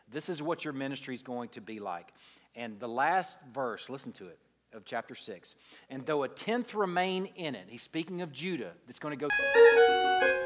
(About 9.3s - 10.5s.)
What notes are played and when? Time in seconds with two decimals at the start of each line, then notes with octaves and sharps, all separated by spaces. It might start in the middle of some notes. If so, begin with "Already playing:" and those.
Already playing: G#5
9.39 C#5
9.55 A#4 A#5
9.66 G#5
9.72 A#4 F#5
9.88 F#4
10.04 F#4
10.21 C5 G#5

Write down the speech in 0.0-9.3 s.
This is what your ministry is going to be like. And the last verse, listen to it, of chapter 6. And though a tenth remain in it, he's speaking of Judah, that's going to go